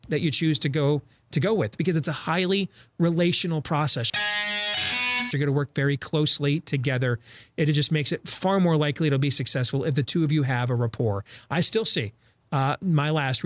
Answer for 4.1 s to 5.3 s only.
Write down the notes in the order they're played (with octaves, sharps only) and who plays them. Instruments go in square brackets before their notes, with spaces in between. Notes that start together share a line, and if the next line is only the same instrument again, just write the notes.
[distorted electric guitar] D#5 G#5
G#4 F#5
B3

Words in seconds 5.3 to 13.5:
You're going to work very closely together. It just makes it far more likely to be successful if the two of you have a rapport. I still see. Uh, my last